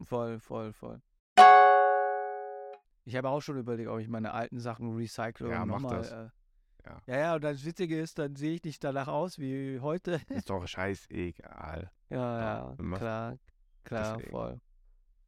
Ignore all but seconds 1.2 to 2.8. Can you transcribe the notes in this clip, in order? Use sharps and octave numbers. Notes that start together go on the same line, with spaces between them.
G#4 C#5 F#5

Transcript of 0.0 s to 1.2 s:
voll, voll, voll.